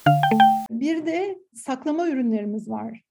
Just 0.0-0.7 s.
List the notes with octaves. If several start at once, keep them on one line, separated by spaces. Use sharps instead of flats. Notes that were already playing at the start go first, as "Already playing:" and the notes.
D3 F5
G5
A3
G5